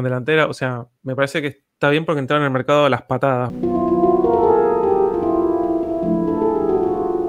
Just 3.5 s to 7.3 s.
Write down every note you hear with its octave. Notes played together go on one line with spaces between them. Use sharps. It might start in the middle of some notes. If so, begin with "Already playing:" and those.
Already playing: D#3 F#3 B3
F4
E4
F4
F#4
A#4
A4
G#4
G4
F4
E4
E4
E4
F3 A3 D4 E4
A4
G#4
G4
F#4
F4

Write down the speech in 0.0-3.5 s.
delantera. O sea, me parece que está bien porque entraron en el mercado a las patadas,